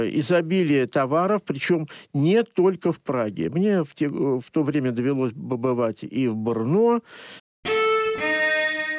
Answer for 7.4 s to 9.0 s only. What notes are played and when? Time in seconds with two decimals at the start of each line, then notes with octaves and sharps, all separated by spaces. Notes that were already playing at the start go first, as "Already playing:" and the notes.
7.64 A4
8.18 D#4